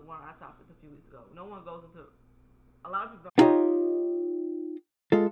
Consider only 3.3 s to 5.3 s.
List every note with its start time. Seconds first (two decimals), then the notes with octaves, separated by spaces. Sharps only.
3.38 B3 D#4 F4 G4 C#5 D#5
5.12 G#3 F4 A4